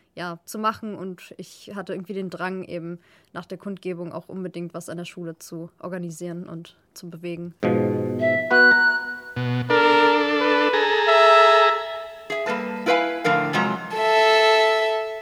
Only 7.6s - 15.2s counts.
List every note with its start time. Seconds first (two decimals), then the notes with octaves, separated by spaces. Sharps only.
7.63 G#2 B2 F3
8.19 E5
8.51 B3 F#4 B4 F#6
8.71 A#5
9.36 B2
9.70 D4 A4 A#4
10.40 B4
10.73 G#4 A4 A#5
11.08 E5
12.30 G#4 E5
12.46 G3 A#3 A4 B4 A5
12.86 E4 F4 B4 C5 F5 G#5
13.24 A2 D3 F3 A#4 F5
13.53 C3 F3 F#3 G#3 F#5 A#5
13.97 A4 E5